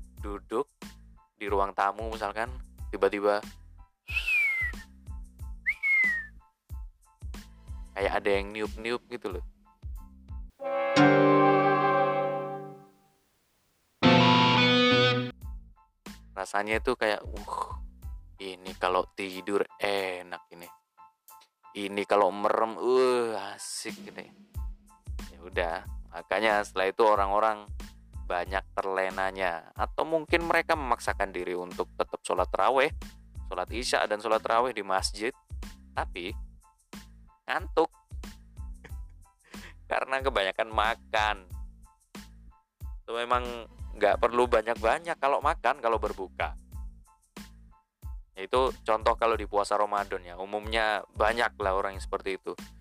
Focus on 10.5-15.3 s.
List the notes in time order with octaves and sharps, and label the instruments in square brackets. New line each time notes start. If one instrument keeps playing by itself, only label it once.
[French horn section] E3 C4 C#5
[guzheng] D3 G3 A#4 [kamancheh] G4 [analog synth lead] C5
[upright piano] B2 F3 [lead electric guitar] D3 A3
[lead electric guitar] A4 B4
B3
[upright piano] B2